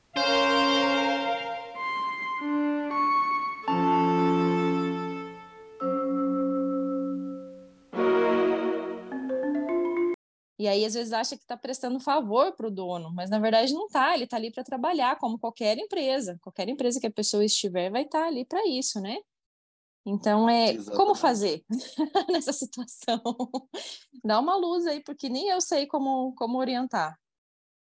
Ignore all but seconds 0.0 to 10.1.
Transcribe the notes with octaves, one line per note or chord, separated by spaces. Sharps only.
C#4 A#4 C5 F5
C6
D4
C#6
F3 C#4 A4 A5
F#3 C#4 C5 E6
F#3 A#3 E4 F#4 A#4 D#5
C4
C5
D4
E5
F4
B5
F4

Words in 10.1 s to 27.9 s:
E aí às vezes acha que está prestando favor para o dono, mas na verdade não está. Ele está ali para trabalhar, como qualquer empresa. Qualquer empresa que a pessoa estiver vai estar tá ali para isso, né? Então é Exatamente. como fazer nessa situação? Dá uma luz aí, porque nem eu sei como como orientar.